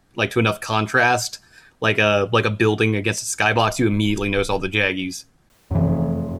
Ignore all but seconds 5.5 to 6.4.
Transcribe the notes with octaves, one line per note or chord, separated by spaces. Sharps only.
F1 F#2 E3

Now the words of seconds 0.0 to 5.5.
like to enough contrast, like a like a building against a skybox, you immediately notice all the jaggies.